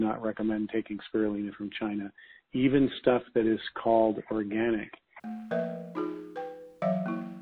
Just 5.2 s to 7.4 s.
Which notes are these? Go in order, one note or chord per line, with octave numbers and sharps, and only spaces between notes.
A3
F3 A#3 A#4 B4 E5
D#4 F4 G#4
B4 G5
E3 F#3 C#5 E5 F5
A#3 E4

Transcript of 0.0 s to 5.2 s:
not recommend taking spirulina from China. Even stuff that is called organic